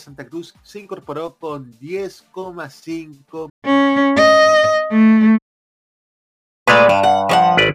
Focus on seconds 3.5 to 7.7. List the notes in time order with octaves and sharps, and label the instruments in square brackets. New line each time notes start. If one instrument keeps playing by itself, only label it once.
[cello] C#4
D#5
A3
[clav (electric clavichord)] A#2 G#3 A3 [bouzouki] B4 D5
[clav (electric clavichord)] G2 [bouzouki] D4
[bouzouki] F#5
F3 C#5 F#5
[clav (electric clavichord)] G#1 B4 D5